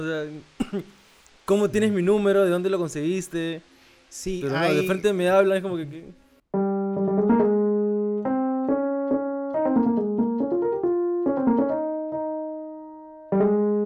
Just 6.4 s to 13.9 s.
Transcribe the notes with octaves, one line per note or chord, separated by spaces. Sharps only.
G3
G3
G3
G#3
A#3
G#3
C4
C#4
C#4
D#4
C4
A#3
A#3
G#3
A#3
C#4
F4
A#4
G4
F4
C#4
C4
A#3
C#4
D#4
D#4
G3
G#3